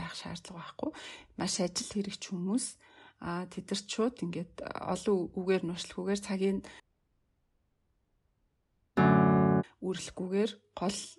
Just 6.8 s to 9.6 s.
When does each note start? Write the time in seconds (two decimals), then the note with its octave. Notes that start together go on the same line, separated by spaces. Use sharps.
8.97 F#2 A2 D3 D6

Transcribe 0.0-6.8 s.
байх шаардлага байхгүй. Маш ажил хэрэгч хүмүүс а тэдэрч шууд ингээд олон үгээр нуршлахгүйгээр цагийн